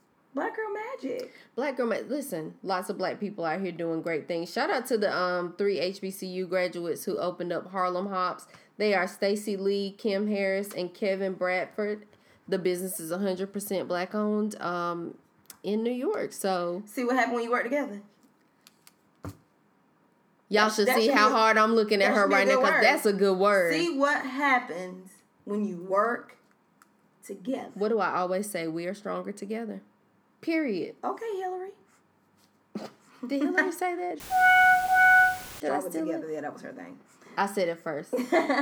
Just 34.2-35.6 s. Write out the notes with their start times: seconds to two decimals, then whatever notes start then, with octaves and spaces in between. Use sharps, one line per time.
34.31 F#5
34.88 F#5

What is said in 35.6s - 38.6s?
Did I steal together. it? Yeah, that was her thing. I said it first.